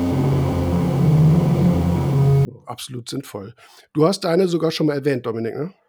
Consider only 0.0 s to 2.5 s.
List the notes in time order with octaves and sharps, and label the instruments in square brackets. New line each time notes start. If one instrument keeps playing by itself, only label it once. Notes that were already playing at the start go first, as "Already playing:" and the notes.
Already playing: [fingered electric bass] F#2 C4
C#3
F2
F2
C#3 F3
C#3
D#3
F2
C#3 F3
F3
F2
F3
F2
C#3
C#3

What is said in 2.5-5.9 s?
absolut sinnvoll. Du hast deine sogar schon mal erwähnt, Dominik, ne?